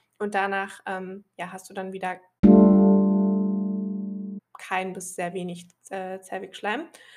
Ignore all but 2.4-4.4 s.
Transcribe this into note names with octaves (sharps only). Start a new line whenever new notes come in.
G3 A3 D4 F4